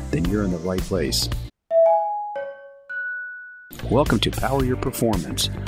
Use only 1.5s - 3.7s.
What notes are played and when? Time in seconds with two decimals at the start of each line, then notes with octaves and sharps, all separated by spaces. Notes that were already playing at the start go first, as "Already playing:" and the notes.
1.71 E5
1.86 G#5
2.36 C#5
2.90 F#6